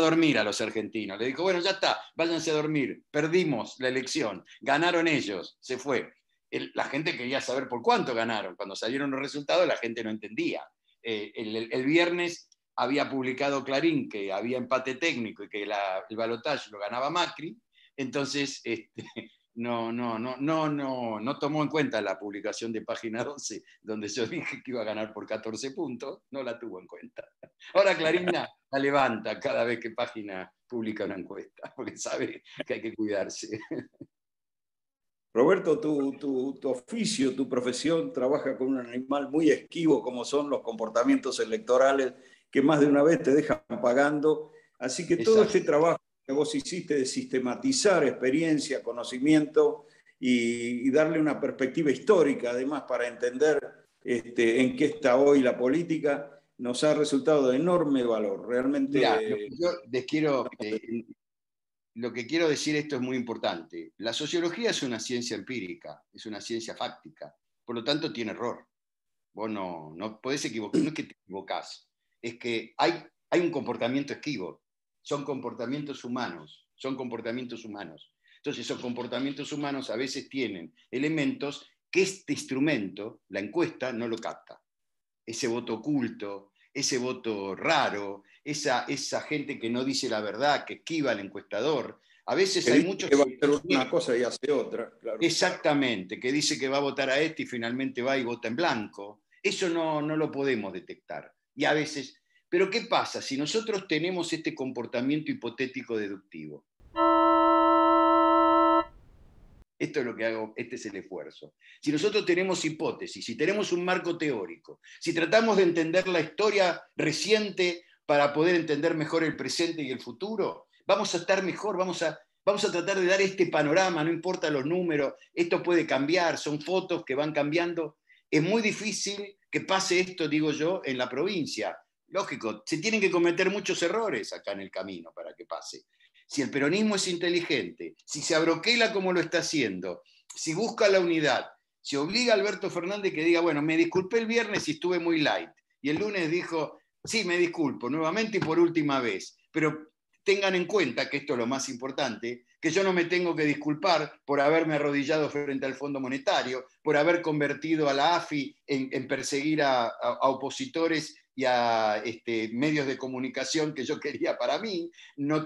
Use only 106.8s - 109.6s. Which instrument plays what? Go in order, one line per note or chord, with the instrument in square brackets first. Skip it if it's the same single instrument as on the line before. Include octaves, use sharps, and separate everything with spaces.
[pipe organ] E4 D5 E5 A#5 C6 E6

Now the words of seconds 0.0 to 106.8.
dormir a los argentinos. Le dijo, bueno, ya está, váyanse a dormir, perdimos la elección, ganaron ellos, se fue. la gente quería saber por cuánto ganaron. Cuando salieron los resultados, la gente no entendía. Eh, el, viernes había publicado Clarín que había empate técnico y que el balotaje lo ganaba Macri, entonces este, no, no, no, no, no, no tomó en cuenta la publicación de página 12, donde yo dije que iba a ganar por 14 puntos, no la tuvo en cuenta. Ahora Clarín la, levanta cada vez que página publica una encuesta, porque sabe que hay que cuidarse. Roberto, tu, tu, tu, oficio, tu profesión trabaja con un animal muy esquivo como son los comportamientos electorales que más de una vez te dejan pagando. Así que todo este trabajo que vos hiciste de sistematizar experiencia, conocimiento y, darle una perspectiva histórica, además, para entender este, en qué está hoy la política, nos ha resultado de enorme valor. Realmente. yo les quiero. Eh, lo que quiero decir esto es muy importante. La sociología es una ciencia empírica, es una ciencia fáctica, por lo tanto tiene error. Vos no, no podés equivocar, no es que te equivocás, es que hay, hay un comportamiento esquivo, son comportamientos humanos, son comportamientos humanos. Entonces esos comportamientos humanos a veces tienen elementos que este instrumento, la encuesta, no lo capta. Ese voto oculto, ese voto raro, esa, esa gente que no dice la verdad, que esquiva al encuestador, A veces hay muchos... Que va a hacer una cosa y hace otra. Exactamente, que dice que va a votar a este y finalmente va y vota en blanco. Eso no, no lo podemos detectar. Y a veces... Pero ¿qué pasa si nosotros tenemos este comportamiento hipotético deductivo?